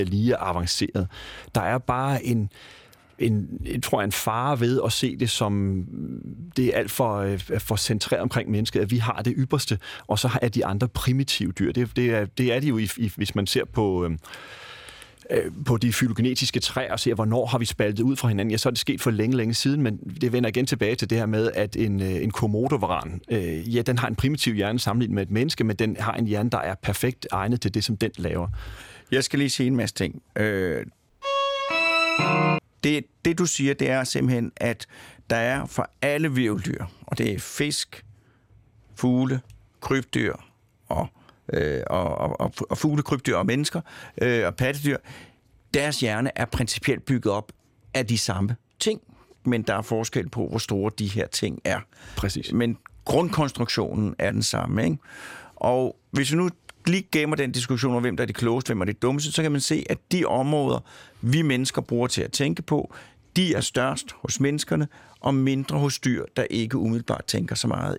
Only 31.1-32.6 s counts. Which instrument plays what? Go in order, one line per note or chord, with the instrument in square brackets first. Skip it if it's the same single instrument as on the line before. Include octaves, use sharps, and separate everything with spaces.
[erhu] C#5
[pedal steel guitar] E4 [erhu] E6
[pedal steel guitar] D#3 F#3 F4